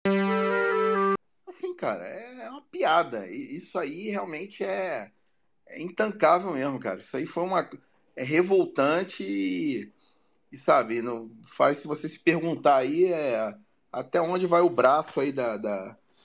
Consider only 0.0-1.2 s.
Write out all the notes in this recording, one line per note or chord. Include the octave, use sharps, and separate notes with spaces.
G3
A4
A#4
A4
G4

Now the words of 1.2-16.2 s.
Assim, cara, é uma piada. Isso aí realmente é, é intancável mesmo, cara. Isso aí foi uma é revoltante e, e sabe, não faz se você se perguntar aí é até onde vai o braço aí da, da